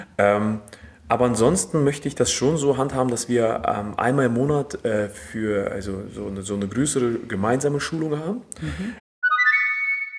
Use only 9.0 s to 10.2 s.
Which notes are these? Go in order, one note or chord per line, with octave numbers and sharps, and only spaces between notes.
F#6
D#6
B6
A6
C#7